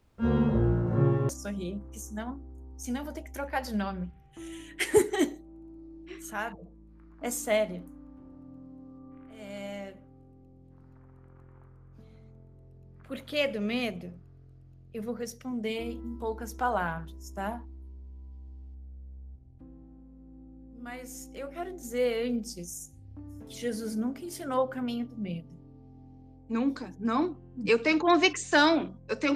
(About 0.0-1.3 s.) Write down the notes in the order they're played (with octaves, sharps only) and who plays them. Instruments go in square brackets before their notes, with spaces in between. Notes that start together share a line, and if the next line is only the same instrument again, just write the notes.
[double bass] D2 A#3
A#1
A#2 C#3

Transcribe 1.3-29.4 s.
sorrir, porque senão, senão eu vou ter que trocar de nome. Sabe? É sério. É... Por que do medo? Eu vou responder em poucas palavras, tá? Mas eu quero dizer antes que Jesus nunca ensinou o caminho do medo. Nunca, não. Eu tenho convicção, eu tenho